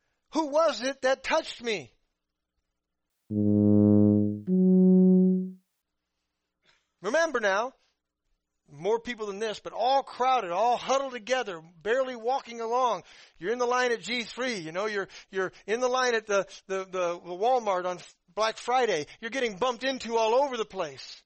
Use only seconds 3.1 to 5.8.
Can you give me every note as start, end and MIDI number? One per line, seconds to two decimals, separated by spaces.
3.31 4.41 44
4.48 5.50 54